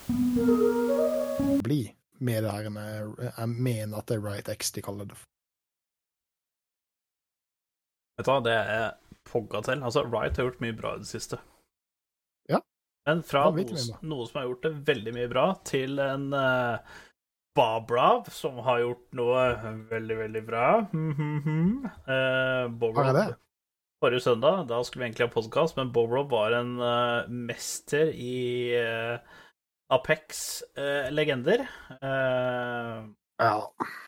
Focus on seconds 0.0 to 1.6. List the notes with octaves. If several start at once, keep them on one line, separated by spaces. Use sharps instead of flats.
B3
B3 A#4
G#4
A#4
C#5
D#5
D#5
C#5
C#4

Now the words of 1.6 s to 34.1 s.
bli med det her med Jeg mener at det er Right X de kaller det. Vet du hva, det er pogga til. Altså, Right har gjort mye bra i det siste. Ja. Men fra Ja, noe, noe som har gjort det veldig mye bra, til en uh, Bobrov som har gjort noe veldig, veldig bra. Mm -hmm. Har jeg det? Forrige søndag, da skulle vi egentlig ha podkast, men Bobrov var en uh, mester i eh, Apex eh, legender. Ja.